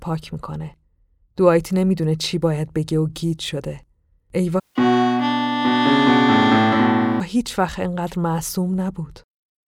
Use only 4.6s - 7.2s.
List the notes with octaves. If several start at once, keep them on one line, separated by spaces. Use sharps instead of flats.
B2 F#4
D4
B2
C#3
B2
A2
A2
A2
B2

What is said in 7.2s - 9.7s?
هیچ وقت انقدر معصوم نبود.